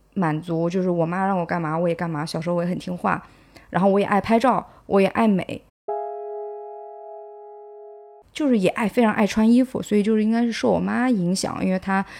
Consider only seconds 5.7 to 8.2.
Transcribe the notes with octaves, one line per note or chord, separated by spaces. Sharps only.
G#4 E5 F5 G#5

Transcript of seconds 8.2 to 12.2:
就是也爱非常爱穿衣服，所以就是应该是受我妈影响，因为她